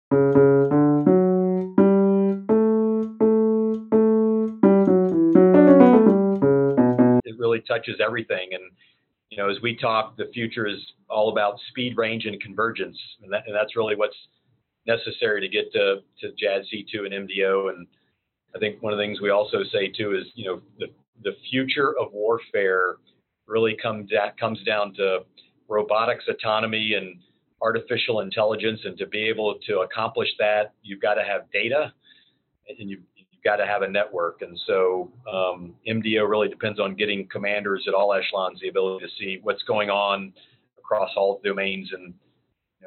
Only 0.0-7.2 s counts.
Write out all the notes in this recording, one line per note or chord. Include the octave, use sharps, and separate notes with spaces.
C#3
C#3
D3
F#3
G3
A3
A3
A3
G3
F#3
E3
F#3
D4
C#4
B3
A3
G3
C#3
B2
B2